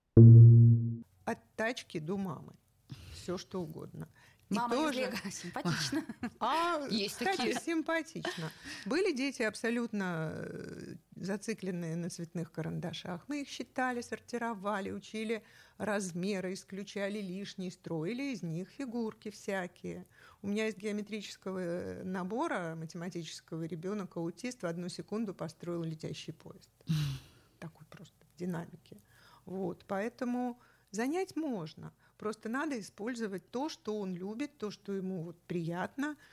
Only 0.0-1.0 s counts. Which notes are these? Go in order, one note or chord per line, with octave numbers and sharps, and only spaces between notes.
A#2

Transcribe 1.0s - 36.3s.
от тачки до мамы. Все что угодно. И Мама из тоже- Лего. Симпатично. а, Есть кстати, такие. симпатично. Были дети абсолютно э, зацикленные на цветных карандашах. Мы их считали, сортировали, учили размеры, исключали лишний, строили из них фигурки всякие. У меня из геометрического э, набора математического ребенок аутист в одну секунду построил летящий поезд. Такой просто в динамике. Вот, поэтому Занять можно. Просто надо использовать то, что он любит, то, что ему вот приятно.